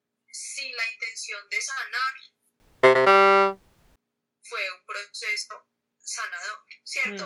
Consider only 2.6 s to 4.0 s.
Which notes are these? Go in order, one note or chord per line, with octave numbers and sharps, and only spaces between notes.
C3
C3
G3